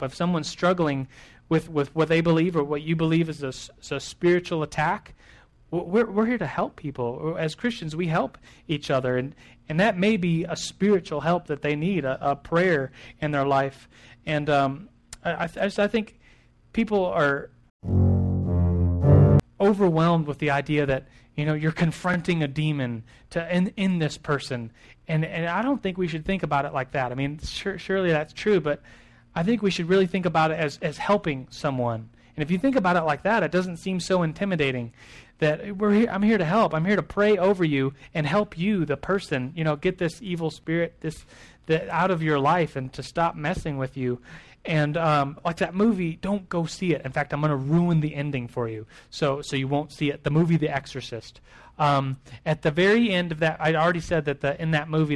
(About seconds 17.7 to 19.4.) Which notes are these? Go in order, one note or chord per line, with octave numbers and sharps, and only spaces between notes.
F#1
F2
C#2 G2 D3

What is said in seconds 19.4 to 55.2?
overwhelmed with the idea that you know you're confronting a demon to in, in this person and and I don't think we should think about it like that I mean sure, surely that's true but I think we should really think about it as as helping someone and if you think about it like that it doesn't seem so intimidating that we're here, I'm here to help. I'm here to pray over you and help you, the person, you know, get this evil spirit, this the, out of your life, and to stop messing with you. And um, like that movie, don't go see it. In fact, I'm going to ruin the ending for you, so so you won't see it. The movie The Exorcist. Um, at the very end of that, I'd already said that the, in that movie,